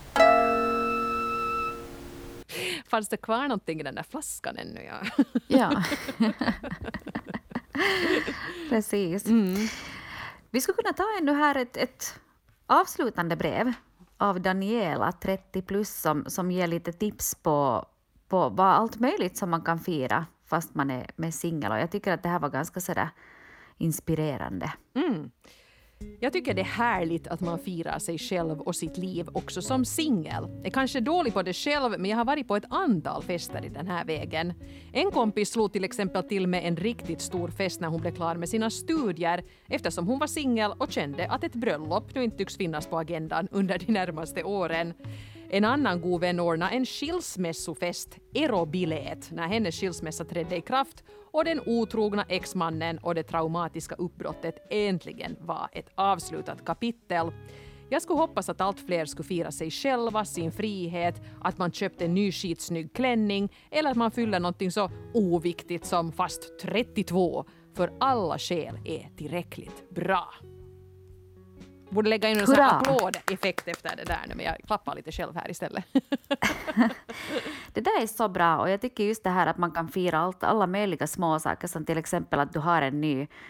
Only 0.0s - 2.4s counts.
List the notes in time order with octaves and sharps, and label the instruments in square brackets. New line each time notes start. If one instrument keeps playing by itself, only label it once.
[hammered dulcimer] A#2 C#3 D5 [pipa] C#4 E5 [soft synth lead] E6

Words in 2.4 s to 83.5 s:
Fanns det kvar någonting i den där flaskan ännu? Ja. ja. Precis. Mm. Vi skulle kunna ta ännu här ett, ett avslutande brev av Daniela, 30 plus, som, som ger lite tips på, på vad allt möjligt som man kan fira fast man är med singel. Och jag tycker att det här var ganska sådär inspirerande. Mm. Jag tycker det är härligt att man firar sig själv och sitt liv också som singel. Jag är kanske dålig på det själv, men jag har varit på ett antal fester i den här vägen. En kompis slog till exempel till med en riktigt stor fest när hon blev klar med sina studier eftersom hon var singel och kände att ett bröllop nu inte tycks finnas på agendan under de närmaste åren. En annan god vän ordnade en skilsmässofest, Erobilet, när hennes skilsmässa trädde i kraft och den otrogna exmannen och det traumatiska uppbrottet äntligen var ett avslutat kapitel. Jag skulle hoppas att allt fler skulle fira sig själva, sin frihet, att man köpte en ny skitsnygg klänning eller att man fyller någonting så oviktigt som fast 32, för alla skäl är tillräckligt bra. Borde lägga in en sån applådeffekt efter det där nu, men jag klappar lite själv här istället. det där är så bra och jag tycker just det här att man kan fira allt, alla möjliga småsaker som till exempel att du har en ny